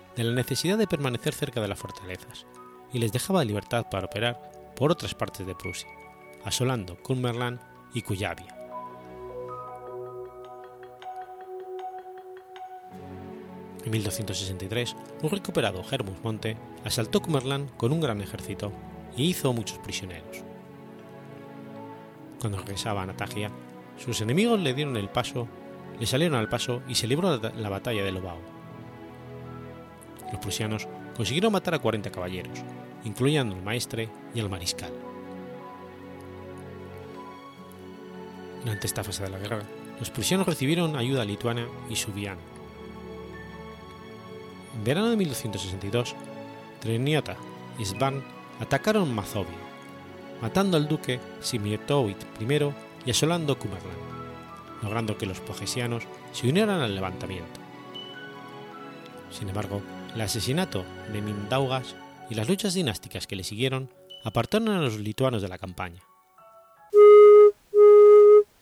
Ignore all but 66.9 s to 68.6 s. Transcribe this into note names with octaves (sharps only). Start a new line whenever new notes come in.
G#4
G#4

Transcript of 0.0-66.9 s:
de la necesidad de permanecer cerca de las fortalezas y les dejaba libertad para operar por otras partes de Prusia, asolando Cumberland y Cuyavia. En 1263, un recuperado Hermus Monte asaltó Cumberland con un gran ejército y hizo muchos prisioneros. Cuando regresaba a Natagia, sus enemigos le dieron el paso le salieron al paso y se libró la batalla de Lobau. Los prusianos consiguieron matar a 40 caballeros, incluyendo al maestre y al mariscal. Durante esta fase de la guerra, los prusianos recibieron ayuda lituana y subiana. En verano de 1262, Treniota y Svan atacaron Mazovia, matando al duque Simietowit I y asolando Kumerland logrando que los pogesianos se unieran al levantamiento. Sin embargo, el asesinato de Mindaugas y las luchas dinásticas que le siguieron apartaron a los lituanos de la campaña.